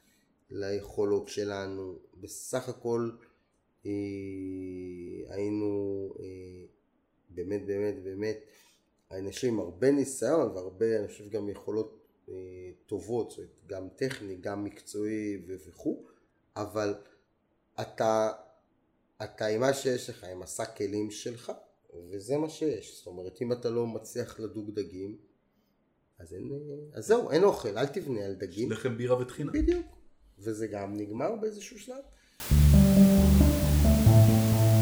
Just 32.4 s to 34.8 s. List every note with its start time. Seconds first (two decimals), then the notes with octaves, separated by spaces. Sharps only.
32.51 D2
32.74 G3
32.96 G3
33.17 D2
33.41 D4
33.62 D2
33.85 A3
34.06 A2
34.28 A3
34.51 A2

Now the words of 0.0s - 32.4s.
ליכולות שלנו, בסך הכל אה, היינו אה, באמת באמת באמת אנשים עם הרבה ניסיון והרבה, אני חושב גם יכולות אה, טובות, זאת אומרת, גם טכני, גם מקצועי וכו', אבל אתה, אתה עם מה שיש לך, עם השק כלים שלך, וזה מה שיש. זאת אומרת, אם אתה לא מצליח לדוג דגים, אז, אין, אז זהו, אין אוכל, אל תבנה על דגים. לחם בירה וטחינה. בדיוק. וזה גם נגמר באיזשהו שלב.